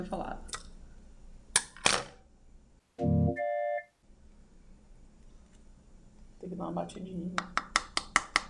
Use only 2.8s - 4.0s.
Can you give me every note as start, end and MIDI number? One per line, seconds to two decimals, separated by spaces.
3.01 3.27 41
3.01 3.27 46
3.01 3.27 51
3.01 3.27 55
3.01 3.27 58
3.37 3.77 74
3.37 3.77 77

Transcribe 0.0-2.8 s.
falado.